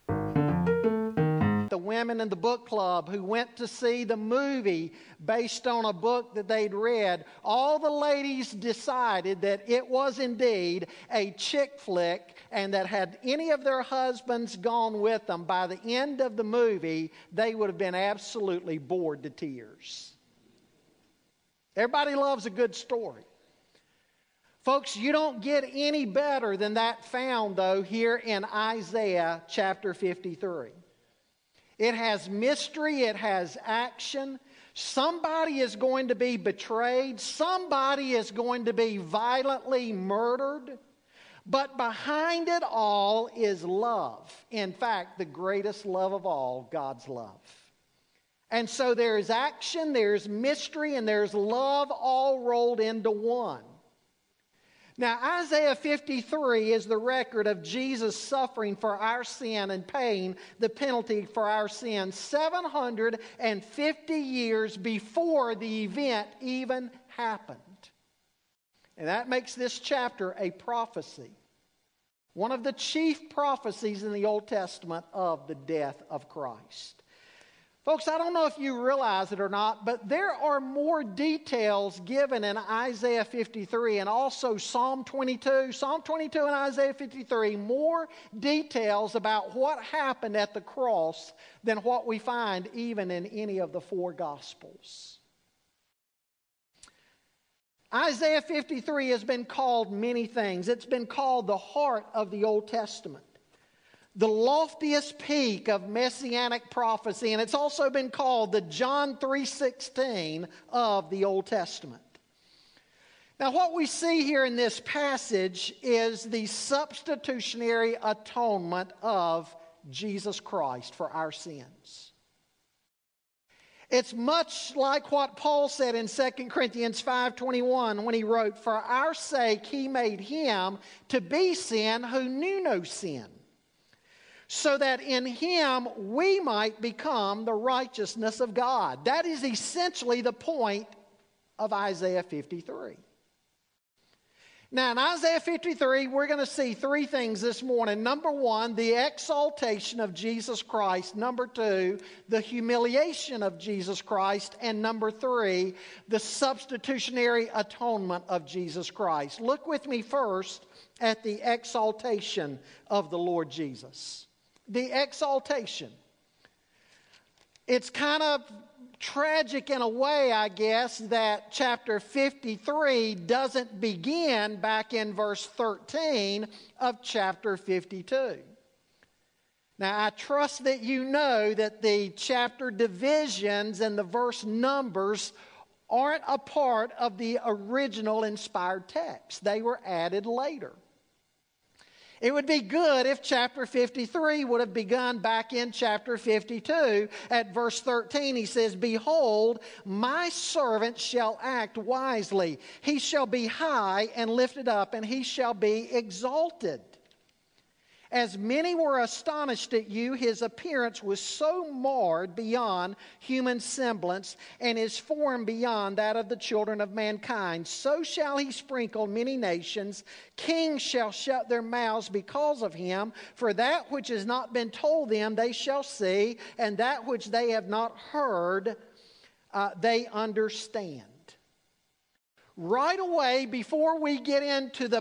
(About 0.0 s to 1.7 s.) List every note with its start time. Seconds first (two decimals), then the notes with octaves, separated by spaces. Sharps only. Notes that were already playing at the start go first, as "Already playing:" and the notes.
0.09 G#1
0.36 D3
0.48 F2
0.66 A#4
0.84 A3
1.17 D#3
1.41 G#2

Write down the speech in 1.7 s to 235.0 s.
the women in the book club who went to see the movie based on a book that they'd read, all the ladies decided that it was indeed a chick flick and that had any of their husbands gone with them by the end of the movie, they would have been absolutely bored to tears. Everybody loves a good story. Folks, you don't get any better than that found, though, here in Isaiah chapter 53. It has mystery, it has action. Somebody is going to be betrayed, somebody is going to be violently murdered. But behind it all is love. In fact, the greatest love of all, God's love. And so there is action, there's mystery, and there's love all rolled into one. Now, Isaiah 53 is the record of Jesus suffering for our sin and paying the penalty for our sin 750 years before the event even happened. And that makes this chapter a prophecy. One of the chief prophecies in the Old Testament of the death of Christ. Folks, I don't know if you realize it or not, but there are more details given in Isaiah 53 and also Psalm 22. Psalm 22 and Isaiah 53, more details about what happened at the cross than what we find even in any of the four Gospels. Isaiah 53 has been called many things. It's been called the heart of the Old Testament the loftiest peak of messianic prophecy and it's also been called the John 3:16 of the Old Testament. Now what we see here in this passage is the substitutionary atonement of Jesus Christ for our sins. It's much like what Paul said in 2 Corinthians 5:21 when he wrote for our sake he made him to be sin who knew no sin so that in him we might become the righteousness of God. That is essentially the point of Isaiah 53. Now, in Isaiah 53, we're going to see three things this morning. Number one, the exaltation of Jesus Christ. Number two, the humiliation of Jesus Christ. And number three, the substitutionary atonement of Jesus Christ. Look with me first at the exaltation of the Lord Jesus the exaltation. It's kind of tragic in a way, I guess, that chapter 53 doesn't begin back in verse 13 of chapter 52. Now, I trust that you know that the chapter divisions and the verse numbers aren't a part of the original inspired text, they were added later. It would be good if chapter 53 would have begun back in chapter 52. At verse 13, he says, Behold, my servant shall act wisely. He shall be high and lifted up, and he shall be exalted. As many were astonished at you, his appearance was so marred beyond human semblance, and his form beyond that of the children of mankind. So shall he sprinkle many nations. Kings shall shut their mouths because of him, for that which has not been told them they shall see, and that which they have not heard uh, they understand right away before we get into the